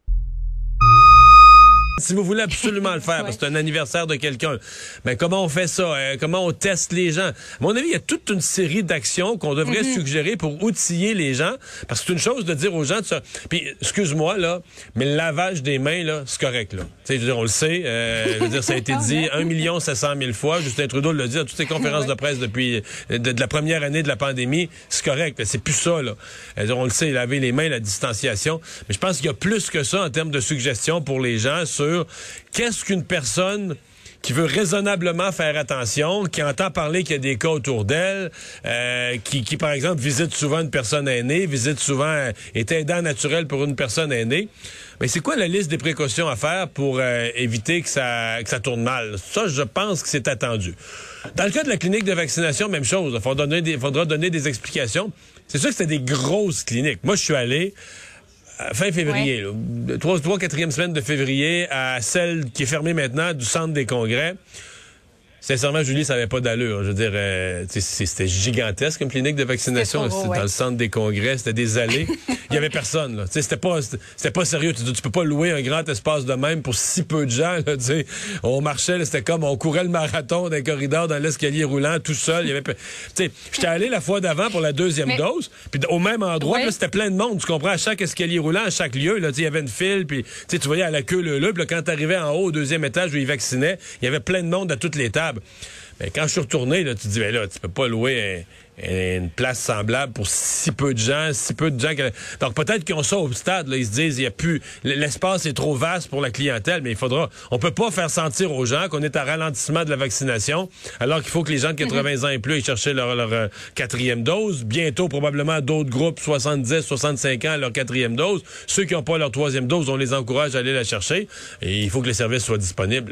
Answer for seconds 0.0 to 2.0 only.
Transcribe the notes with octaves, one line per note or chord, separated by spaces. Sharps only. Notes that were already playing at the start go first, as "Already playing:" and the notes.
E1
A#2 D#6
A1